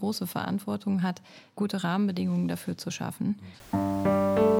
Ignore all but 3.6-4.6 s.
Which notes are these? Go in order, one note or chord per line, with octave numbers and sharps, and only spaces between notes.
G2
G3
A3